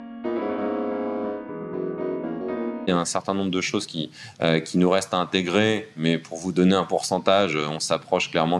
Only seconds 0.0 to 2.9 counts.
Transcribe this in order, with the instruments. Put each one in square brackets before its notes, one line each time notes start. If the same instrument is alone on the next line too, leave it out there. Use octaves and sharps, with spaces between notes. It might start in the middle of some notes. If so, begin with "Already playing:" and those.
Already playing: [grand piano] A#3 C#4
[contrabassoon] A#2 [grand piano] B3 D#4
[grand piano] C#4 E4
[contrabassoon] G#2
[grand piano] B3 D#4
[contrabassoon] G#2 [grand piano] A#3 C#4
[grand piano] A#3 C#4
C#4 E4
B3 D#4
E3 G#3
F#3
[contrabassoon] F#2 [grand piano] E3 G#3
[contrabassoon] F#2 [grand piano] B3 D#4
[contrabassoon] E2 [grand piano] A#3 C#4
[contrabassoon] F#2
[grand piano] B3 D#4
[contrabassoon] A#2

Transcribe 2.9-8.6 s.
Il y a un certain nombre de choses qui, euh, qui nous restent à intégrer, mais pour vous donner un pourcentage, on s'approche clairement